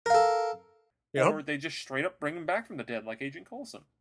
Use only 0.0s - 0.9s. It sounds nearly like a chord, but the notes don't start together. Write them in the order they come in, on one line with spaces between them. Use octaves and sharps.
A#4 F5 A4